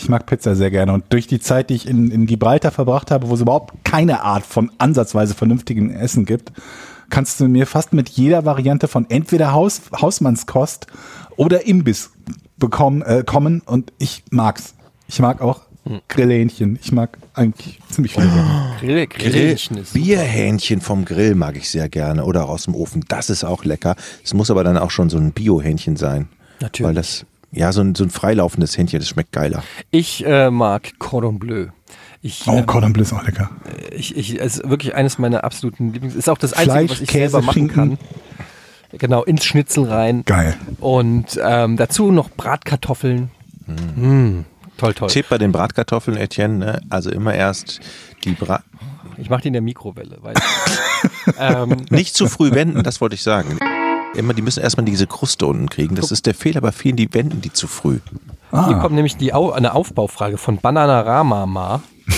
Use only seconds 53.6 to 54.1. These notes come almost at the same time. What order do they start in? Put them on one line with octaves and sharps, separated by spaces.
C#4 A#4 E4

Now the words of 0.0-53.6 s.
Ich mag Pizza sehr gerne. Und durch die Zeit, die ich in, in Gibraltar verbracht habe, wo es überhaupt keine Art von ansatzweise vernünftigem Essen gibt, kannst du mir fast mit jeder Variante von entweder Haus, Hausmannskost oder Imbiss bekommen, äh, kommen und ich mag's. Ich mag auch Grillhähnchen. Ich mag eigentlich ziemlich viel. Grill, Grill, Grillchen ist Bierhähnchen vom Grill mag ich sehr gerne oder aus dem Ofen. Das ist auch lecker. Es muss aber dann auch schon so ein Bio-Hähnchen sein. Natürlich. Weil das, ja, so ein, so ein freilaufendes Hähnchen, das schmeckt geiler. Ich äh, mag Cordon Bleu. Ich, Oh, ähm, Cordon Bleu ist auch lecker. ich, ich, es ist wirklich eines meiner absoluten Lieblings. Ist auch das Einzige, Fleisch, was ich Käse, selber machen Schinken. kann. Genau, ins Schnitzel rein. Geil. Und ähm, dazu noch Bratkartoffeln. Mm, toll, toll. Tipp bei den Bratkartoffeln, Etienne, ne? also immer erst die Brat... Ich mache die in der Mikrowelle. Weil, ähm, Nicht zu früh wenden, das wollte ich sagen.